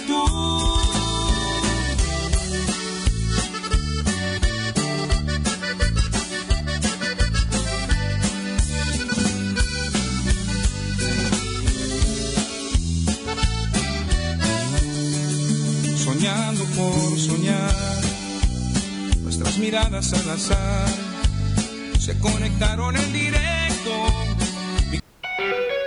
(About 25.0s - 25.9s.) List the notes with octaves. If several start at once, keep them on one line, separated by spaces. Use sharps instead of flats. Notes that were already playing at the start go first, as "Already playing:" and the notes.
F#5
G3
B4
C#5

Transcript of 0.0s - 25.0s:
tú. Soñando por soñar, nuestras miradas al azar se conectaron en directo mi